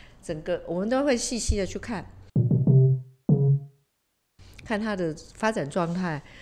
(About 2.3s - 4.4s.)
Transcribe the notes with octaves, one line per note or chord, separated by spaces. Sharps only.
A#2
B2
C3
C#3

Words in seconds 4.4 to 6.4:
看它的发展状态，